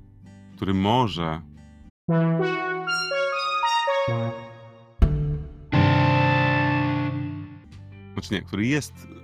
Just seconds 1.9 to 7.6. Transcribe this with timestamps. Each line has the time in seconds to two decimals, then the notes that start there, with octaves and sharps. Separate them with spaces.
2.08 E3
2.39 F#4
2.87 F6
3.11 C#5
3.32 D#6
3.63 A#5
3.87 C#5
4.07 A#2
5.02 D3
5.73 G2 C3 D#3 D4 C5 A5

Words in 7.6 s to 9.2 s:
znaczy nie, który jest,